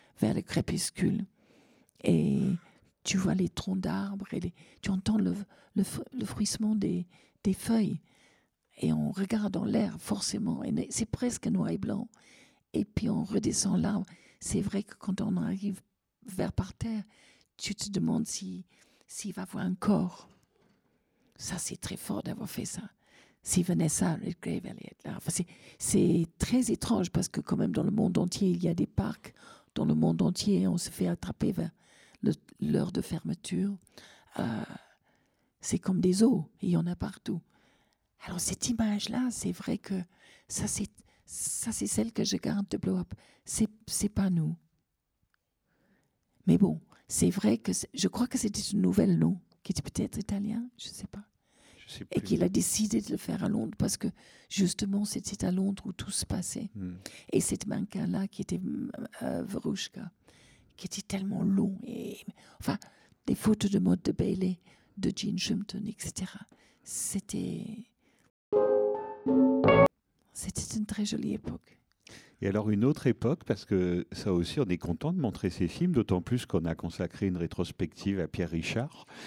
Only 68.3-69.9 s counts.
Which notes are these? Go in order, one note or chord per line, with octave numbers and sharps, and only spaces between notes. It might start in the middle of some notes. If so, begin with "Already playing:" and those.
G#4 C5
A5
C4 A4 C#5
A1 A4 C#5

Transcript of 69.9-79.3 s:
c'était une très jolie époque. Et alors une autre époque, parce que ça aussi, on est content de montrer ces films, d'autant plus qu'on a consacré une rétrospective à Pierre Richard.